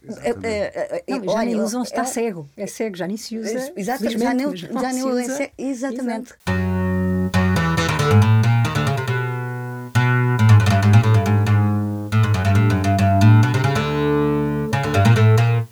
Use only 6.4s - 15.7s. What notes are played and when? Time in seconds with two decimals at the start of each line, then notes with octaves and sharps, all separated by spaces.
6.47 F#2 F#3
7.34 F#2 F#3
7.56 E2 E3
7.77 E2 E3
7.89 D#2 D#3
7.99 D2 D3
8.11 G#2
8.22 A2
8.43 A#2
8.65 D#2 D#3
8.75 D2 D3
8.87 C#3
8.97 C3
9.08 B2
9.95 B2
10.39 A2
10.49 G#2
10.60 F#2
10.66 G#2
10.70 G2
10.82 G#2
10.93 A#2
11.03 A2
11.14 G2
11.26 G#2
11.46 G#2
12.12 A2
12.23 G#2
12.34 F#2
12.45 G2
12.55 A2
12.70 F#2
12.84 G2
12.99 G2
13.21 A2
13.43 B2
13.54 C3
13.64 C#3
13.75 D2 D3
14.73 C#3
14.83 D2 D3
14.94 G2 G3
15.05 A#2 A#3
15.16 A2 A3
15.38 A#2 A#3